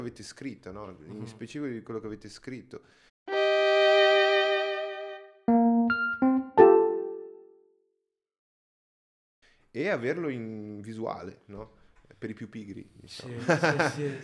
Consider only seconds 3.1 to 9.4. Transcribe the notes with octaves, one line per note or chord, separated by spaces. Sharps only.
G4 D#5
A#3
F6
C4
F4 G4 A4 A5